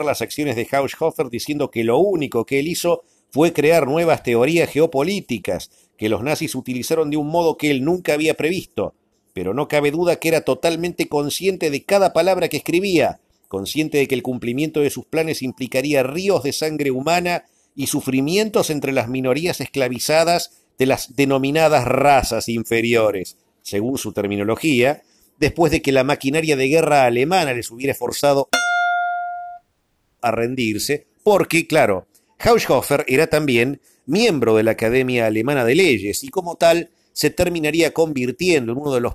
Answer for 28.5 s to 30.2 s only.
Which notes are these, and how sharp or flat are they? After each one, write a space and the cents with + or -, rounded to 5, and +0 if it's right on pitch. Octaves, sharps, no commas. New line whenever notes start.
F5 +20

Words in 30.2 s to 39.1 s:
a rendirse, porque, claro, Haushofer era también miembro de la Academia Alemana de Leyes y como tal se terminaría convirtiendo en uno de los